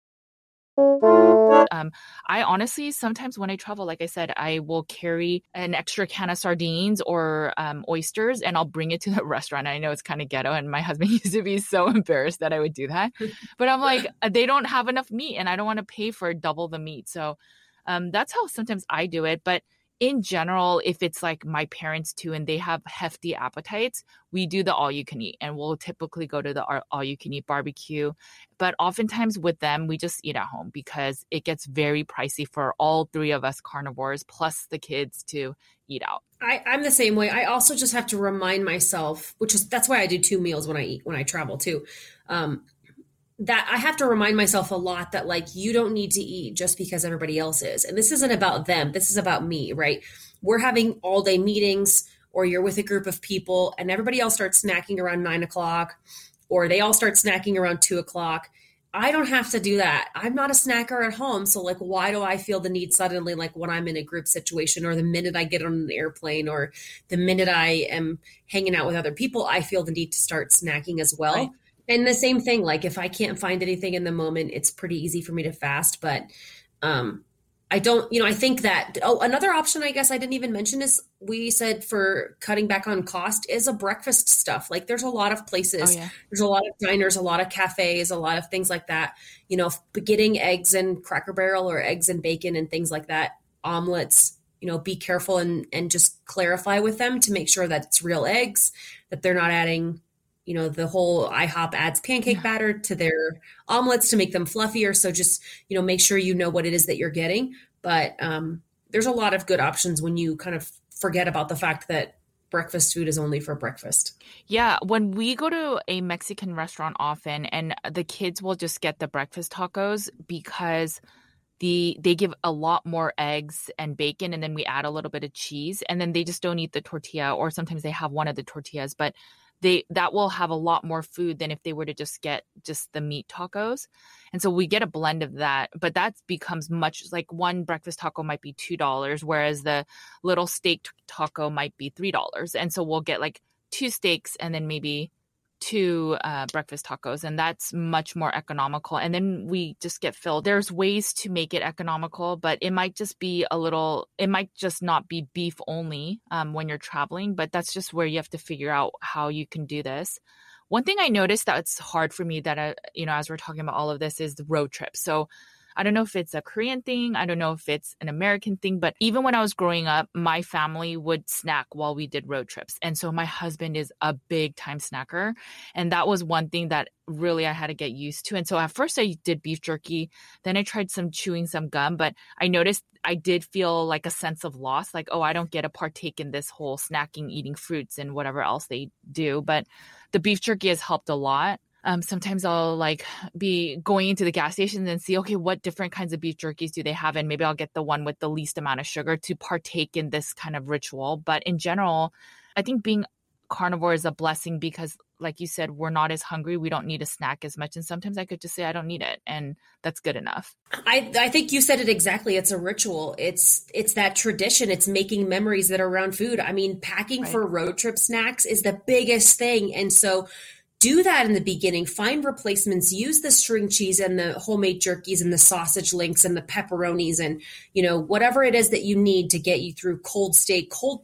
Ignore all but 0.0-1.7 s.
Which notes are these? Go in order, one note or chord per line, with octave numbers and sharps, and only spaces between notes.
C#4
A2 A3 F4
D4 E4 C#5